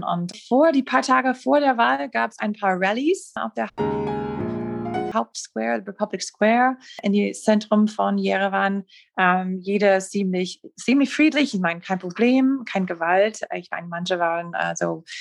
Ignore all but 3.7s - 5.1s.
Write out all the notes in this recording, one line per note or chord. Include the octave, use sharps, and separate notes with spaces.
D#2 C#3 G#3 A#5
G#5
A#1 A#2 F3 G#3
F5
F3 G#3 F#5